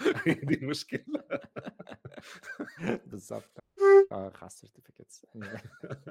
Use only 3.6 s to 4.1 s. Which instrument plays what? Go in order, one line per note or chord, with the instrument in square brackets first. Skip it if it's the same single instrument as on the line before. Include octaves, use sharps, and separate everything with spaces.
[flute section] G4